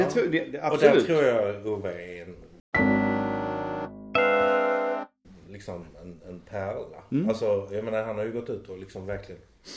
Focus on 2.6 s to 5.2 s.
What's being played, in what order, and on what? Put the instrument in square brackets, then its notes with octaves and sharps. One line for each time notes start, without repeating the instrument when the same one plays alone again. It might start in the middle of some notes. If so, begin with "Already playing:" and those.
[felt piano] G#1 B6 [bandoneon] D#3 F#3 D4
[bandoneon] G#3 C4 D4 [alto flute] B4 [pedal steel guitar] E5 F5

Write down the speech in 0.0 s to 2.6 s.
Det tror, det, det, Och där absolut. tror jag Ove är en,